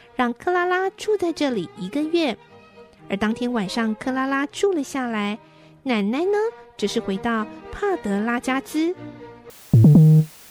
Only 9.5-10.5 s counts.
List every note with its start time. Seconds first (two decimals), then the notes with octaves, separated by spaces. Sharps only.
9.74 A2
9.84 D3
9.95 D#3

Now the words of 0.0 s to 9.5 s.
让克拉拉住在这里一个月。而当天晚上，克拉拉住了下来，奶奶呢，只是回到帕德拉加兹，